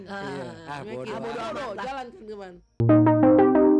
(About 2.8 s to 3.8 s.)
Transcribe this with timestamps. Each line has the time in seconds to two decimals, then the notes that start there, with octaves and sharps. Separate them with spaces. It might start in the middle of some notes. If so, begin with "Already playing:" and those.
Already playing: A#2
2.89 D#4
3.06 D#4
3.23 C4
3.39 G4
3.55 D#4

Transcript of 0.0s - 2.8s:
Ah. Iya. Ah, Nyuekin. Ah, jalan kan teman